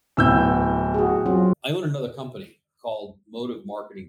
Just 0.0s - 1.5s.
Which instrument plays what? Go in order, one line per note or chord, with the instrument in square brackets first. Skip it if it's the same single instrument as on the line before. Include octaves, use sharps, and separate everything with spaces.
[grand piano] D1 E6 G6 [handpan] B3 C4 E4
[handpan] F#4 G#4
F#3 C4 F4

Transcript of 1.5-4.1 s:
I own another company called Motive Marketing